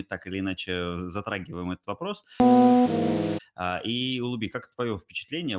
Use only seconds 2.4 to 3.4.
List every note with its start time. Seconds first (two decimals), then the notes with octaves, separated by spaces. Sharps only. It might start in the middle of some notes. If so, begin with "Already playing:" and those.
Already playing: B2 A#3 B3
2.84 G#2 E3 A#3